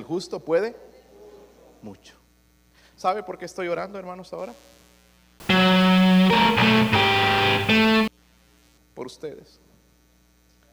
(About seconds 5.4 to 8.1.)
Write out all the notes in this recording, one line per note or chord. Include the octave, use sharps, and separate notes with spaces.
F#3
A3 A#4
B1 A3
G#2 G4
A3